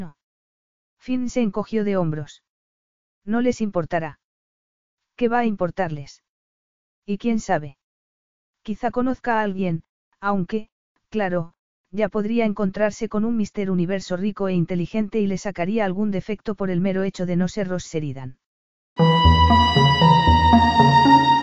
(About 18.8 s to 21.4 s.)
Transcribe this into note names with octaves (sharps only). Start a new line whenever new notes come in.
E3 B5
E2
A#3 B5
C#3
E3 A#5
E2
A#3
C#3
C#4